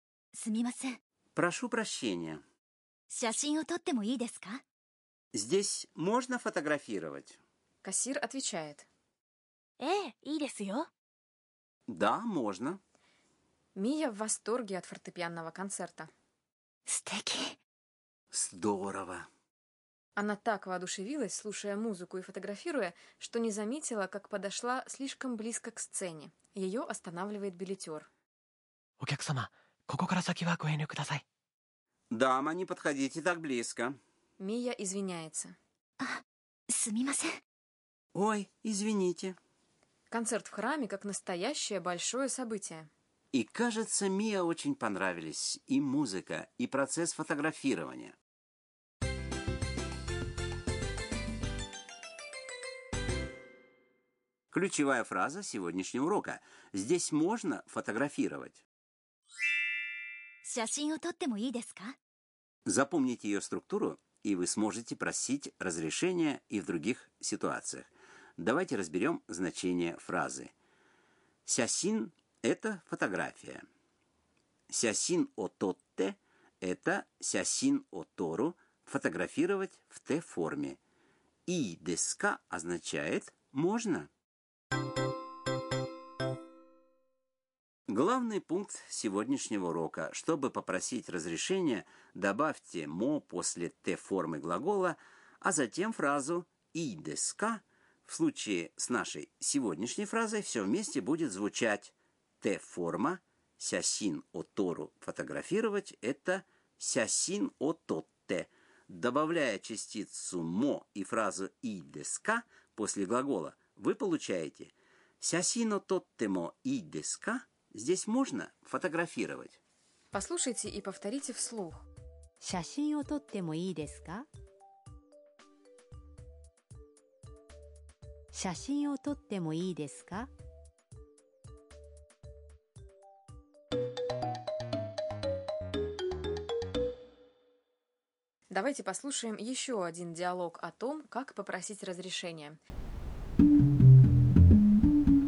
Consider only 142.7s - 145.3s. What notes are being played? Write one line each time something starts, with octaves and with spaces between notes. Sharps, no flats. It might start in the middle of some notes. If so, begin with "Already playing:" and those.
D4
C#3
C3
E1
F2
G#3
D4
C#4